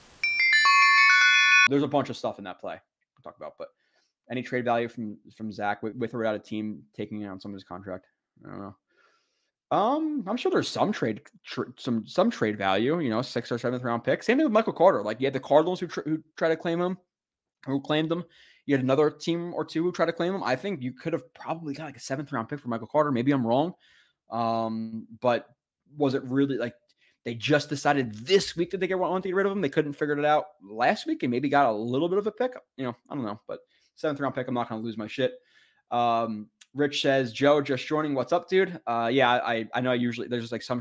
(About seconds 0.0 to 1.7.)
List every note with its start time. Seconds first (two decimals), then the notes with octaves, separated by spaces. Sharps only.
0.24 D7
0.40 C7
0.53 A6
0.65 C#6
0.82 D7
0.98 C#7
1.10 F#6
1.21 F#6
1.34 D#7
1.52 D#7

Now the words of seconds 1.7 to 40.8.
there's a bunch of stuff in that play we'll talk about. But any trade value from from Zach with, with or without a team taking on some of his contract? I don't know. Um, I'm sure there's some trade, tr- some some trade value. You know, sixth or seventh round pick. Same thing with Michael Carter. Like you had the Cardinals who, tr- who tried to claim him, who claimed him. You had another team or two who tried to claim him. I think you could have probably got like a seventh round pick for Michael Carter. Maybe I'm wrong. Um, but was it really like they just decided this week that they want to get rid of him? They couldn't figure it out last week and maybe got a little bit of a pick. You know, I don't know, but seventh round pick. I'm not going to lose my shit. Um, Rich says, Joe, just joining. What's up, dude? Uh, yeah, I I know I usually there's like some